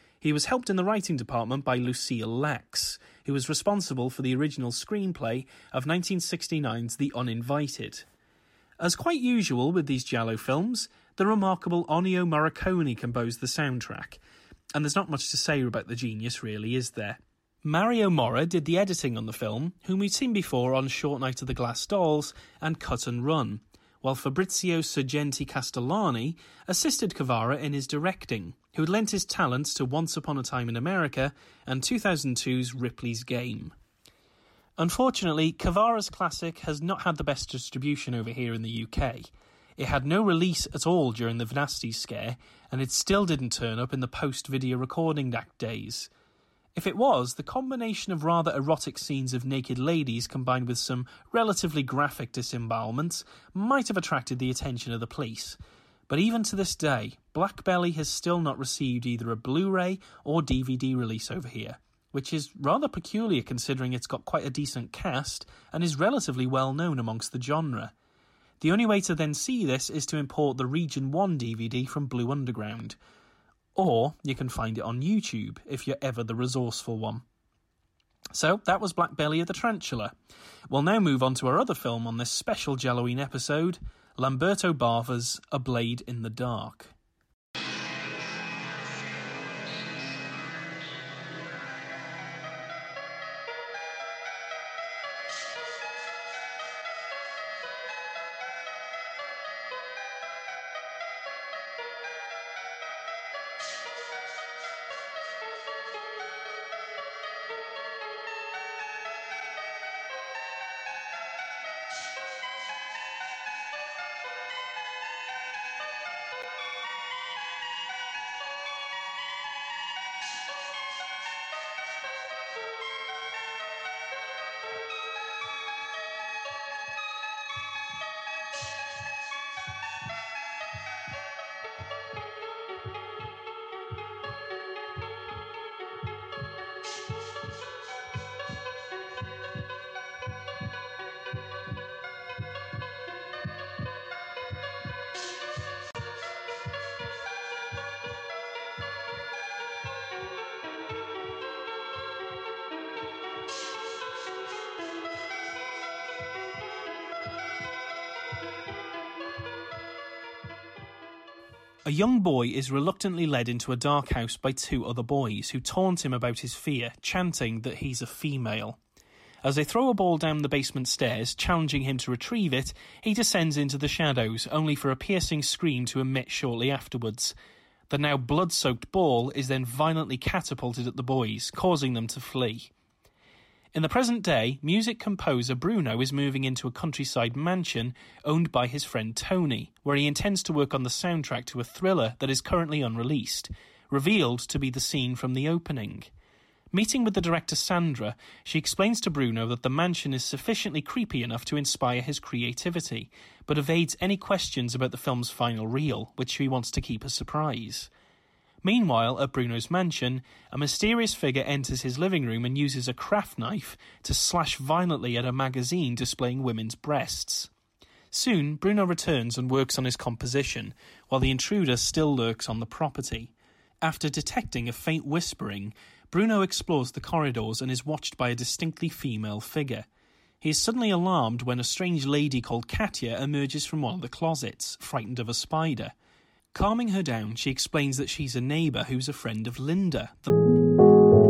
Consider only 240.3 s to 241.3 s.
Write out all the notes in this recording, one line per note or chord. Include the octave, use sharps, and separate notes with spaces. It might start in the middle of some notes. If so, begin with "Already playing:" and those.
Already playing: A2 E3 G#3 G#4
B3
G#3 F#4
A2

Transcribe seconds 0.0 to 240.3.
He was helped in the writing department by Lucile Laks, who was responsible for the original screenplay of 1969's The Uninvited. As quite usual with these Giallo films, the remarkable Ennio Morricone composed the soundtrack, and there's not much to say about the genius, really, is there? Mario Morra did the editing on the film, whom we've seen before on Short Night of the Glass Dolls and Cut and Run, while Fabrizio Sergenti Castellani assisted Cavara in his directing, who had lent his talents to Once Upon a Time in America and 2002's Ripley's Game. Unfortunately, Cavara's classic has not had the best distribution over here in the UK. It had no release at all during the Venasty scare, and it still didn't turn up in the post video recording act days. If it was, the combination of rather erotic scenes of naked ladies combined with some relatively graphic disembowelments might have attracted the attention of the police. But even to this day, Black Belly has still not received either a Blu ray or DVD release over here which is rather peculiar considering it's got quite a decent cast and is relatively well known amongst the genre. The only way to then see this is to import the Region 1 DVD from Blue Underground. Or you can find it on YouTube if you're ever the resourceful one. So that was Black Belly of the Tarantula. We'll now move on to our other film on this special Halloween episode, Lamberto Bava's A Blade in the Dark. A young boy is reluctantly led into a dark house by two other boys who taunt him about his fear, chanting that he's a female. As they throw a ball down the basement stairs, challenging him to retrieve it, he descends into the shadows, only for a piercing scream to emit shortly afterwards. The now blood soaked ball is then violently catapulted at the boys, causing them to flee. In the present day, music composer Bruno is moving into a countryside mansion owned by his friend Tony, where he intends to work on the soundtrack to a thriller that is currently unreleased, revealed to be the scene from the opening. Meeting with the director Sandra, she explains to Bruno that the mansion is sufficiently creepy enough to inspire his creativity, but evades any questions about the film's final reel, which she wants to keep a surprise. Meanwhile, at Bruno's mansion, a mysterious figure enters his living room and uses a craft knife to slash violently at a magazine displaying women's breasts. Soon, Bruno returns and works on his composition, while the intruder still lurks on the property. After detecting a faint whispering, Bruno explores the corridors and is watched by a distinctly female figure. He is suddenly alarmed when a strange lady called Katya emerges from one of the closets, frightened of a spider. Calming her down, she explains that she's a neighbour who's a friend of Linda, the